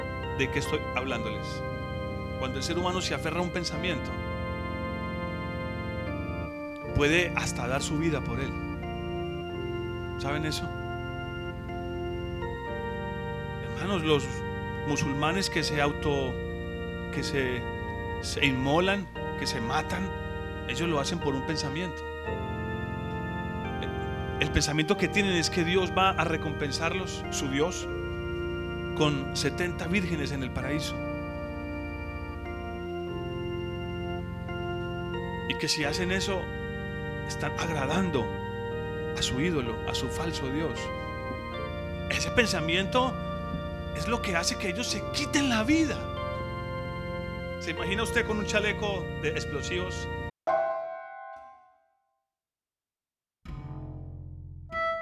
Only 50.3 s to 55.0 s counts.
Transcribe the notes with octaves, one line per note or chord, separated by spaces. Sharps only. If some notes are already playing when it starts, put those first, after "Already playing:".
E5 F#5 G5 C6
F1 D3
A3 E5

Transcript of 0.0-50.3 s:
de qué estoy hablándoles. Cuando el ser humano se aferra a un pensamiento, puede hasta dar su vida por él. ¿Saben eso? Hermanos, los musulmanes que se auto, que se inmolan, que se matan, ellos lo hacen por un pensamiento. El pensamiento que tienen es que Dios va a recompensarlos, su Dios, con 70 vírgenes en el paraíso. Y que si hacen eso, están agradando a su ídolo, a su falso Dios. Ese pensamiento es lo que hace que ellos se quiten la vida. ¿Se imagina usted con un chaleco de explosivos